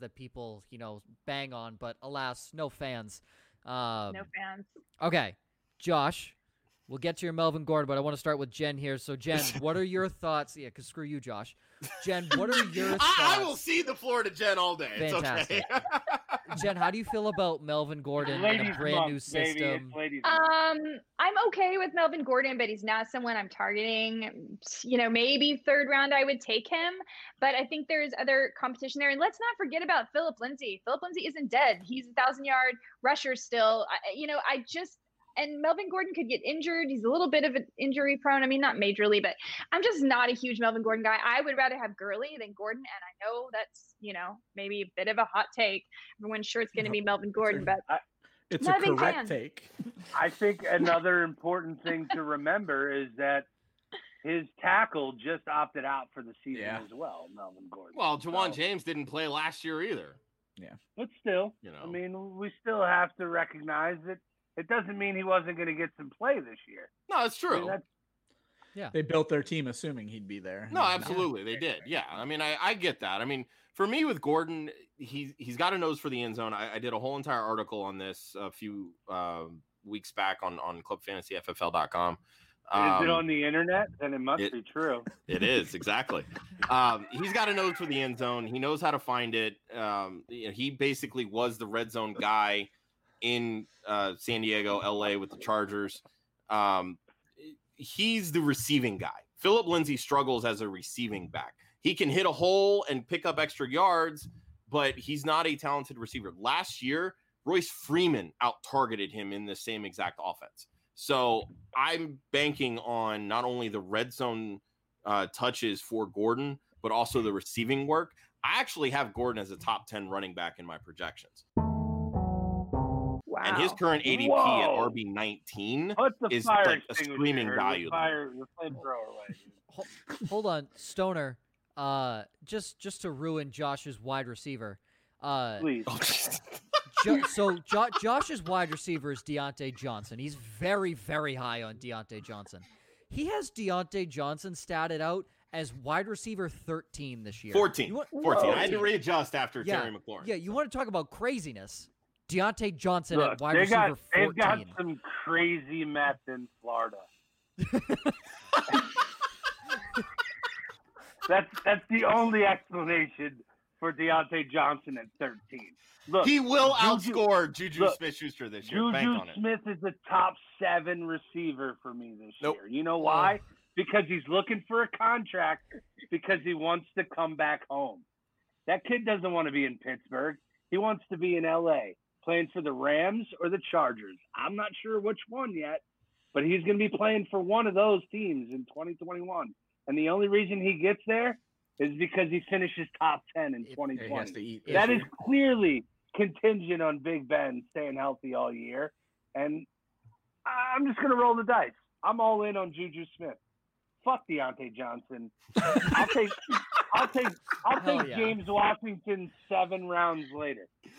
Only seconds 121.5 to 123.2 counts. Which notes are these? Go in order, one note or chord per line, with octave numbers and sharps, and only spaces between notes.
E2 D#3 A3
A1 E2 F#3
G1 C#2 C3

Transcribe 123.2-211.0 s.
Wow. And his current ADP Whoa. at RB 19 is fire like a screaming or value The fire, the away. dude. Hol- hold on, Stoner. Uh, just just to ruin Josh's wide receiver. Uh, Please. Oh, Jo- so jo- Josh's wide receiver is Diontae Johnson. He's very, very high on Diontae Johnson. He has Diontae Johnson statted out as wide receiver 13 this year. 14. Want- 14. I had to readjust after Yeah, Terry McLaurin. Yeah, you want to talk about craziness? Diontae Johnson Look, at wide they receiver got, they've got some crazy meth in Florida. that's that's the only explanation for Diontae Johnson at 13. Look, He will outscore Juju look, Smith Schuster this year. Bank Juju on. Smith is the top seven receiver for me this Nope. year. You know why? Oh. Because he's looking for a contract because he wants to come back home. That kid doesn't want to be in Pittsburgh. He wants to be in LA playing for the Rams or the Chargers. I'm not sure which one yet, but he's going to be playing for one of those teams in 2021. And the only reason he gets there is because he finishes top 10 in If- He 2020. has to eat. That clearly contingent on Big Ben staying healthy all year. And I'm just going to roll the dice. I'm all in on Juju Smith. Fuck Diontae Johnson. I'll take I'll take I'll Hell take yeah. James Washington seven rounds later.